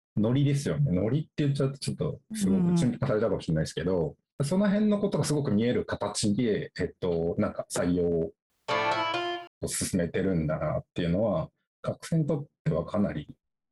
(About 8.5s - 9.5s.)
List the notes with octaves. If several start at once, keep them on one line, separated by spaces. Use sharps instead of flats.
A2 F3 A3 D4
E4
F4